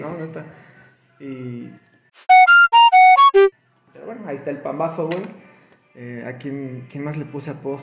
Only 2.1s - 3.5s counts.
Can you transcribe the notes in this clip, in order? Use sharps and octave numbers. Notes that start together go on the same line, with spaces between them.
F#5
F6
A#5
F#5
C#6
G4